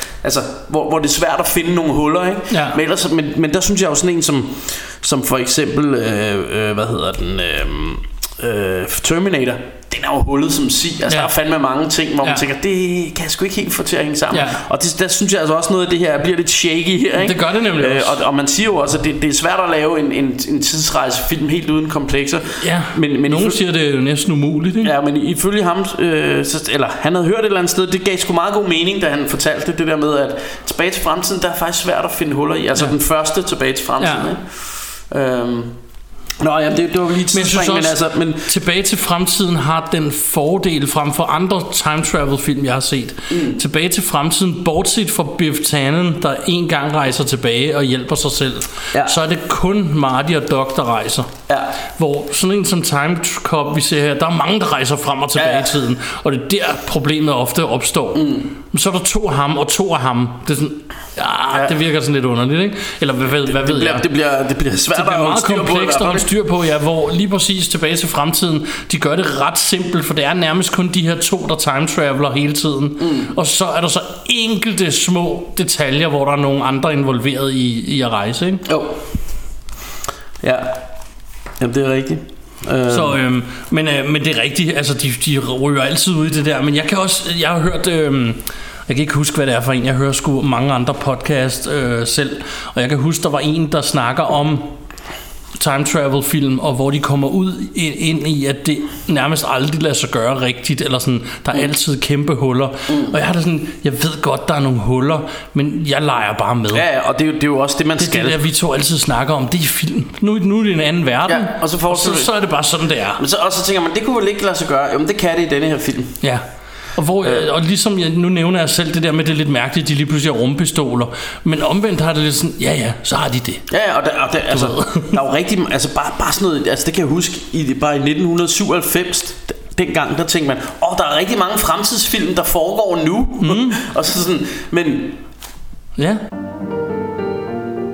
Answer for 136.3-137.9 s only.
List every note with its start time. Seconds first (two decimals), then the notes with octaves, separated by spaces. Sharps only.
136.32 G2 D4
136.52 D#4
136.61 D#3 G3
136.71 A#4
136.89 G2 A4
137.18 D#3 G3 G4
137.47 A#2 F4
137.76 F3 G4